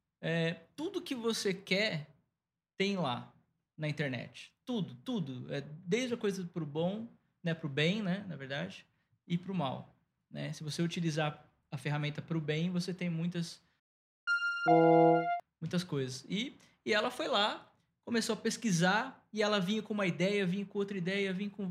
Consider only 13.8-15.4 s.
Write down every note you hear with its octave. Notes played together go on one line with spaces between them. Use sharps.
F6
E3 F5